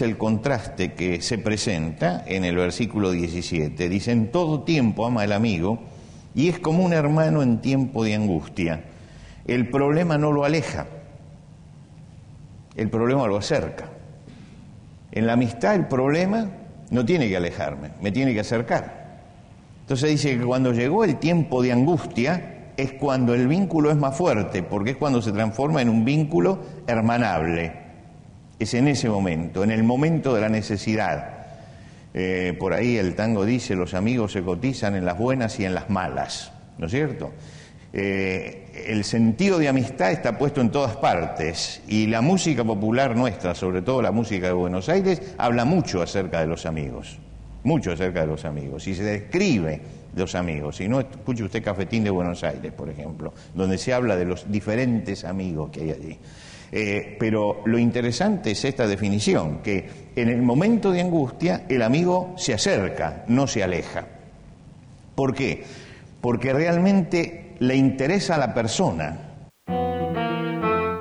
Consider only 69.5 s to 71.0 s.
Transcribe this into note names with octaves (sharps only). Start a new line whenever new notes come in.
F2 B3
E3
A#3
E3
F2 A3